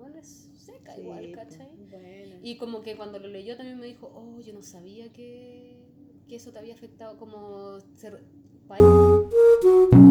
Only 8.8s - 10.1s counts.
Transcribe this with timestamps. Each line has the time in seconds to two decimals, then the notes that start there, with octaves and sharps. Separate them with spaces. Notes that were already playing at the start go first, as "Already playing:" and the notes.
Already playing: F2 F3 B3 G#4
9.33 A#4
9.63 F#4
9.92 B2 F#3 C#4